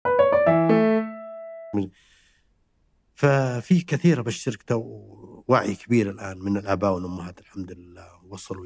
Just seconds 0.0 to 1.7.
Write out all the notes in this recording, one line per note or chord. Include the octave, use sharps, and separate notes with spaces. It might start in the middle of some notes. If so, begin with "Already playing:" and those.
B4
C#5
D5
E3 E5
A3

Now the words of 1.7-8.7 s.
مشكلة. ففي كثير ابشرك تو وعي كبير الآن من الآباء والأمهات الحمد لله. وصلوا